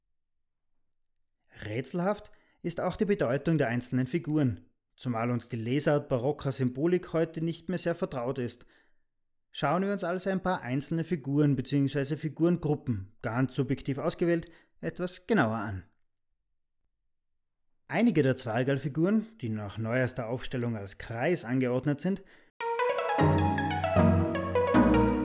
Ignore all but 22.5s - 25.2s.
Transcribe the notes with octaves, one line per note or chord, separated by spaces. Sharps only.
A#4
B4
C#5
E5
G#5
F#2 D#3 G#3 C#4 A#5
G#5
G#5
F#5
E5
F#2 E3 A#3 E4 D#5
C#5
B4
C#5
B1 A#2 G#3 B3 D#4 B4
A#4